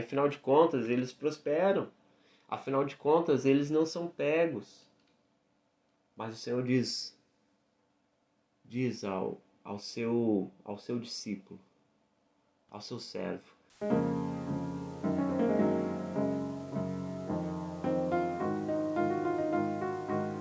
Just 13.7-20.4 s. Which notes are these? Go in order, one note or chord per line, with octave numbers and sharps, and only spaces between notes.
G#3
F2 C#3 A#3
F2 C#3
F#2 D#3
C#4
C4
A#3
G#3
F#2 D#3 F#3
F#2 C#3 G#3
F#2 C#3
F2 D#3
F2 D#3 C4
F4
G#2 D#3 F#4
D#4
G#2 D#3 F4
F#4
F4
D#4
G#2 D#3 F4
F#4
G#2 D#3 F#4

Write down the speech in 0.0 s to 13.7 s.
afinal de contas, eles prosperam, afinal de contas, eles não são pegos. Mas o Senhor diz: diz ao, ao, seu, ao seu discípulo, ao seu servo: